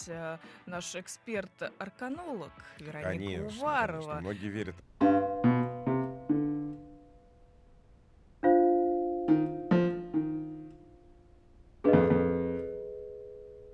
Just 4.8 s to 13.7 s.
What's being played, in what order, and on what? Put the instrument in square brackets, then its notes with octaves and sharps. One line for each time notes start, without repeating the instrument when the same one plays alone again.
[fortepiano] G2 [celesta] B4 F5 C6
[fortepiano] B2
C3
D3
[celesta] D4 F4 C5 F5
[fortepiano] D#3
F3
D#3
[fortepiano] G2 [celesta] G#4 B4 D#5
[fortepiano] F2
F2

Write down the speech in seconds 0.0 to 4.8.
э, наш эксперт-арканолог Вероника Конечно, Уварова. конечно. Многие верят